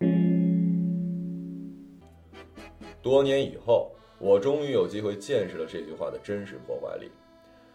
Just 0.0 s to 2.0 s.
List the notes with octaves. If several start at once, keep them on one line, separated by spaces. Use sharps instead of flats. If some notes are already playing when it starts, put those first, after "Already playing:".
F3 G#3 C#4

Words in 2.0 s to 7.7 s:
多年以后，我终于有机会见识了这句话的真实破坏力。